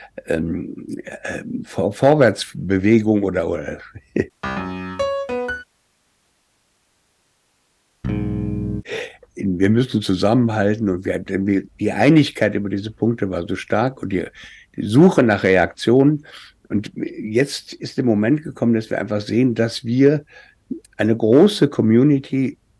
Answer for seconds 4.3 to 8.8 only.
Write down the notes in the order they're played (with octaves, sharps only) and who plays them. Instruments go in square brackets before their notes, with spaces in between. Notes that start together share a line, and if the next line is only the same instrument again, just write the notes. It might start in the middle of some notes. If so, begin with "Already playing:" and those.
[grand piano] C2
F#2
C#5
B3
F#6
[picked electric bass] B1 G#2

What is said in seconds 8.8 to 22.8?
in, wir müssen zusammenhalten und wir, die Einigkeit über diese Punkte war so stark und die Suche nach Reaktionen. Und jetzt ist der Moment gekommen, dass wir einfach sehen, dass wir eine große Community